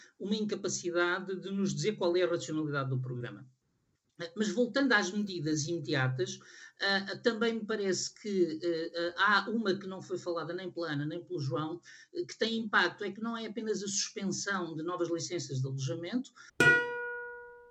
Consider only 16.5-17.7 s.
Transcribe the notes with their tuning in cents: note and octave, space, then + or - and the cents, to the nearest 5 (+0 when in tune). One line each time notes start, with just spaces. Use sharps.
B4 -40